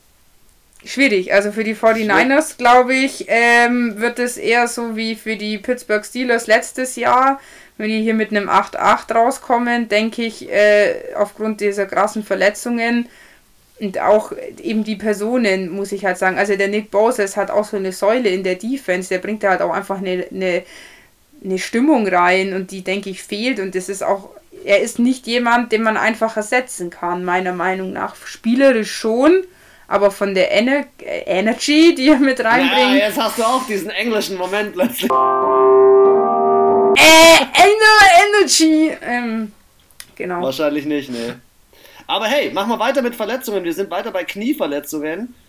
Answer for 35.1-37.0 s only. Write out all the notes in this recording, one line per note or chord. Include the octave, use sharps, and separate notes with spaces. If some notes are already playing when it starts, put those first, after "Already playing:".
Already playing: C3 F3 C4 G4
C3 G3 D4
D#3 A#3 D#4 G4
G2 D3 A3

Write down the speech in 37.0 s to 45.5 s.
Äh, Ener Energy! Ähm, genau. Wahrscheinlich nicht, ne. Aber hey, machen wir weiter mit Verletzungen. Wir sind weiter bei Knieverletzungen.